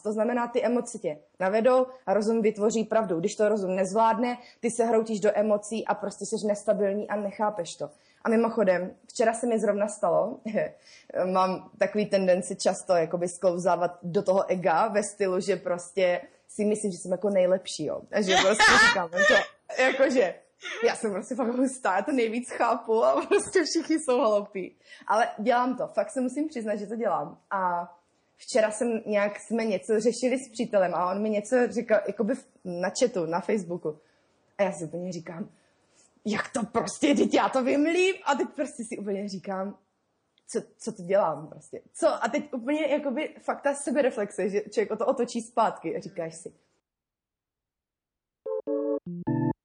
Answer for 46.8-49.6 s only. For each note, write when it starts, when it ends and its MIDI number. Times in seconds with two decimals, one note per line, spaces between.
48.46 48.60 69
48.46 48.60 72
48.67 48.98 62
48.67 48.98 69
48.67 48.98 73
49.06 49.22 53
49.27 49.51 47
49.27 49.51 50
49.27 49.51 59
49.27 49.51 62
49.27 49.51 64
49.27 49.51 81